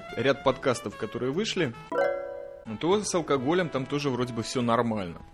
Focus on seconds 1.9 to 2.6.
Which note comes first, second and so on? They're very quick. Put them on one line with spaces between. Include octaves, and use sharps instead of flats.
F4 B4 C#5 F#5 D5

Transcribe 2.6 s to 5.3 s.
то с алкоголем там тоже вроде бы все нормально.